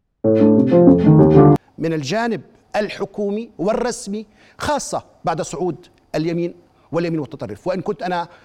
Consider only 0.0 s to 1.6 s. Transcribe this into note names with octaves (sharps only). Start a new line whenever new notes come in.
A2
A3 D4
C3
F3 C4 F4
F2
D#3 A3
D#2
D3 G3 D4 F4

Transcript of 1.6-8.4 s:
من الجانب الحكومي والرسمي خاصة بعد صعود اليمين واليمين المتطرف وإن كنت أنا